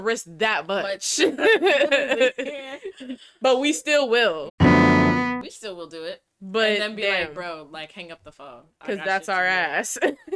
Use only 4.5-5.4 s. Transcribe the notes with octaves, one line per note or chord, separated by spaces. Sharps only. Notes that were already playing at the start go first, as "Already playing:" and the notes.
F#2 D3 F3 A3 B3 D4